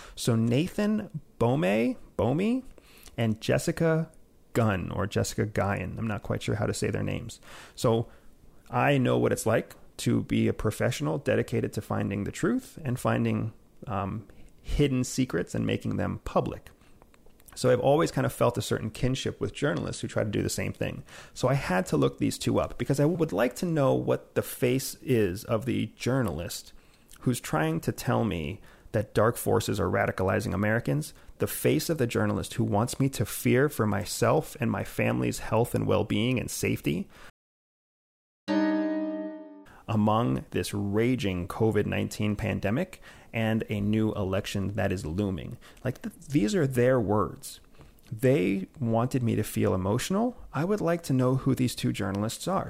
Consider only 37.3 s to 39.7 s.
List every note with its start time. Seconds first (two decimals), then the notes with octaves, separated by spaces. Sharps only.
38.48 G3 D4 D#4 C#5 D#5